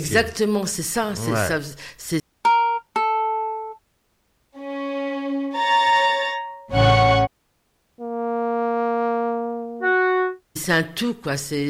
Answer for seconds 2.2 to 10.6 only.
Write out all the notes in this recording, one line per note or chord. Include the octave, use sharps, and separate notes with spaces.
A#4
A4
C#4
C#5 A#5 A6
A1 C#3 C#4 C#5 F#5 C#6
A#3
F#4